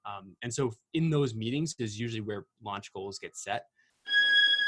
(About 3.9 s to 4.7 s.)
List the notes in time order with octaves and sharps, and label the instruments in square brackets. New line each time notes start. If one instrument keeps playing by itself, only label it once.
[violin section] G#6